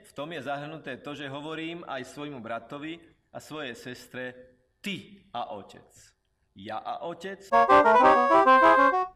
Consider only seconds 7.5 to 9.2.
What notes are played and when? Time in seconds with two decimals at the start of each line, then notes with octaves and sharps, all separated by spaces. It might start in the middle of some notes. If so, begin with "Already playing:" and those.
7.53 A#3 C#5
7.69 D4 G4 C5
7.84 A3 A#4
7.94 B4
8.00 C4 D#4 G4 C#5
8.15 B3
8.30 E4 G4
8.46 C4 C5
8.62 E4 G#4
8.77 C#4
8.92 F#4